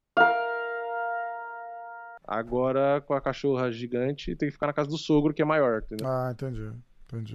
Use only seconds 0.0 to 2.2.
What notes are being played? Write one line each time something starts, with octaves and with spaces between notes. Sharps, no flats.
A#4 F5